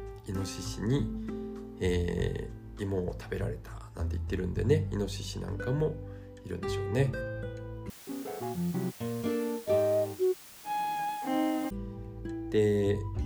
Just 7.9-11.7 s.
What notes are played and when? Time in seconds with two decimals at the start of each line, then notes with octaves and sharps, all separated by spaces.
8.07 B3 C#4 G4
8.25 G#4 A4 B4 C5 E5 F#5
8.40 A#2 F#4 F5 G#5
8.54 F2 F3
8.74 C3 F3 F#3 E4 F#4 G4
9.00 A#2
9.23 A#3 D4 A4
9.67 G#2 G4 A4 D#5
10.19 F#4
10.67 G#5
11.25 C4 D#4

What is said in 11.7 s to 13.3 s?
で